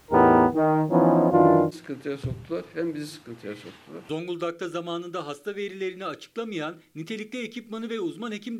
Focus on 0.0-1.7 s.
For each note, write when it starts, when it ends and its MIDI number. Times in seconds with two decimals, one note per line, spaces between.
0.12 0.46 40
0.12 0.46 45
0.12 0.46 59
0.12 0.46 63
0.12 0.46 67
0.12 0.46 70
0.54 0.83 51
0.90 1.30 52
0.90 1.30 53
0.90 1.30 59
0.90 1.30 61
0.90 1.30 63
1.32 1.65 42
1.32 1.65 51
1.32 1.65 52
1.32 1.65 62
1.32 1.65 65